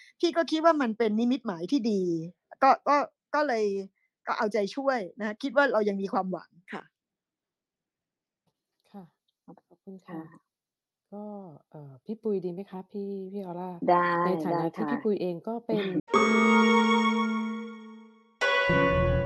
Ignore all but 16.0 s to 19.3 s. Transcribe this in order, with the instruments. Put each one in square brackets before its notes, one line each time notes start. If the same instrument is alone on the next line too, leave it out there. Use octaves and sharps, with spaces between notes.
[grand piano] A3 [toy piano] G#4 D#6 [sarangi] A#4 [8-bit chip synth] C#6
[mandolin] B4 C#5
[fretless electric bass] C#3 F3
E1